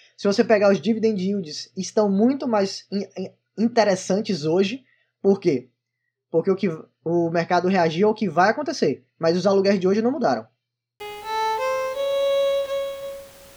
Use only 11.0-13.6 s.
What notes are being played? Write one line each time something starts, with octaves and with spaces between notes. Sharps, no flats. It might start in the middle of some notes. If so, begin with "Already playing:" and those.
Already playing: G#4
A4
C5
C#5
C#5